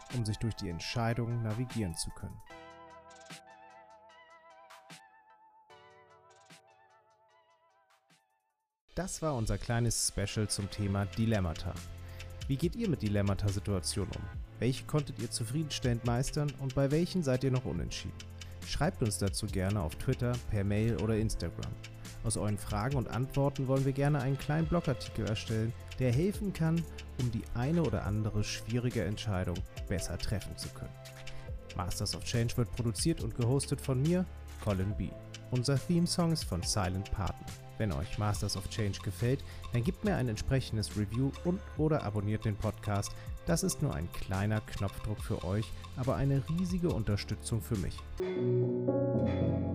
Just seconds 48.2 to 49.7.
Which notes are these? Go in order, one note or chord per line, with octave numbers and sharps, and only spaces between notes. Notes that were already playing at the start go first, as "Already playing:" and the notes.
Already playing: F#3
B2
B2
C#4
F#1
E3